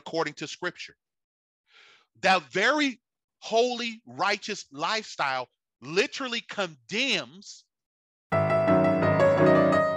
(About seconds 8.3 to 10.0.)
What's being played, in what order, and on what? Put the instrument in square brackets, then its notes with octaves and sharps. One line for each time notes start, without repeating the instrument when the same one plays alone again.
[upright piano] G#1 E5
E5
F#2 D#3 F#3 E5
E5
G#1 D#5
C#5
F#2 D#3 F#3 C#5
D#5
D5
D#5